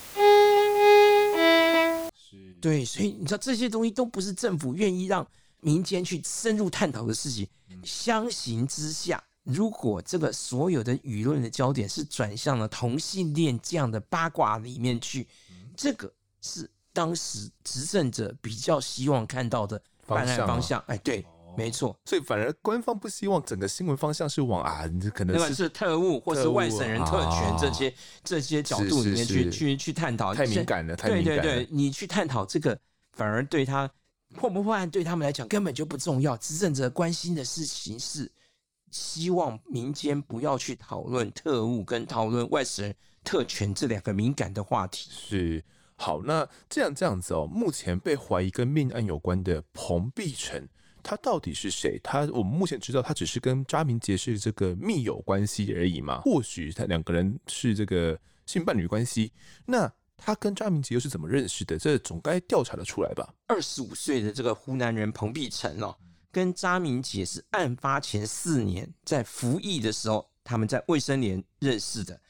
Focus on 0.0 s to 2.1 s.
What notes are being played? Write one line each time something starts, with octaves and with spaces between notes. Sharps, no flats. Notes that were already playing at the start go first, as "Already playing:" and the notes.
G#4
G#4
E4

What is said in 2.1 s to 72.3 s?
是，对，所以你知道这些东西都不是政府愿意让民间去深入探讨的事情。相形之下。如果这个所有的舆论的焦点是转向了同性恋这样的八卦里面去，这个是当时执政者比较希望看到的办案方向。哎，对，没错。所以反而官方不希望整个新闻方向是往啊，可能是，是特务或是外省人特权这些这些角度里面去去去探讨。太敏感了，太敏感了。对对对，你去探讨这个，反而对他破不破案对他们来讲根本就不重要。执政者关心的事情是。希望民间不要去讨论特务跟讨论外省人特权这两个敏感的话题。是，好，那这样这样子哦，目前被怀疑跟命案有关的彭碧成，他到底是谁？他我们目前知道他只是跟查明杰是这个密友关系而已嘛？或许他两个人是这个性伴侣关系？那他跟查明杰又是怎么认识的？这总该调查得出来吧？二十五岁的这个湖南人彭碧成哦。跟查明杰是案发前四年在服役的时候，他们在卫生连认识的。